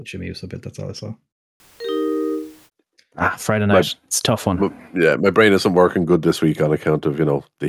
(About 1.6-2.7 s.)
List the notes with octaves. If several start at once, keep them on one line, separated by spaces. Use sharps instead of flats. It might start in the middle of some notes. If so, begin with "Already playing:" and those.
D#4 G4 A#4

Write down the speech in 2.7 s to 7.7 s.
Ah, Friday night. It's a tough one. But, yeah, my brain isn't working good this week on account of you know the